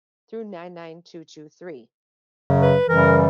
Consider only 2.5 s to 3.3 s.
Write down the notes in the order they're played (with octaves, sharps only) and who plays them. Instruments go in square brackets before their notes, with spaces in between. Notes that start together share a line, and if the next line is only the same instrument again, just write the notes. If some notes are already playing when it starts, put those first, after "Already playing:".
Already playing: [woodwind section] F#2 C#3 F#3
B4
F#2 C#3 E3 G3 A#4